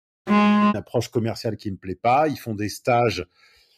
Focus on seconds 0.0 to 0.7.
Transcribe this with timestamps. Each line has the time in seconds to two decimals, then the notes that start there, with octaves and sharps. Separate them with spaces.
0.29 G#3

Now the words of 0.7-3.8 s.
approche commerciale qui me plaît pas. Ils font des stages